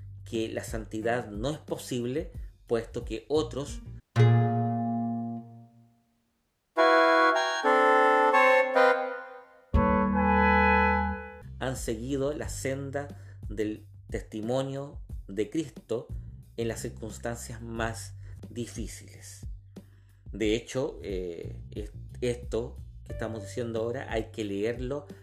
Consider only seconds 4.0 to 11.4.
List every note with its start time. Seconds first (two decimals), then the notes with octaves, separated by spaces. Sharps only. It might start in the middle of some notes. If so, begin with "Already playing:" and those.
4.16 A#2 G#4
6.78 E4 F#4 B4 F5 G#5
7.35 G5 G#5 A#5
7.64 C4 D4 A4
8.33 C4 C5 C#5 A5 C#6
8.75 C4 B4 D#5 F5 G5
9.74 D#2 G3 A4 B4 C#5
10.14 A4 B4 G#5